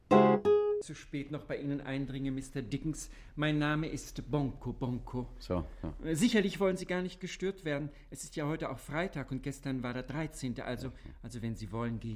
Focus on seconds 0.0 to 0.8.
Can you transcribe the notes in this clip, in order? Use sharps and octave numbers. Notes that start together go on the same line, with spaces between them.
C#3 G#3 E4 F#4 G4 C5
G#4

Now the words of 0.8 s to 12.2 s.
so spät noch bei Ihnen eindringe, Mr. Dickens. Mein Name ist Bonko Bonko. So, ja. Sicherlich wollen Sie gar nicht gestört werden. Es ist ja heute auch Freitag und gestern war der 13. Also, also wenn Sie wollen, gehe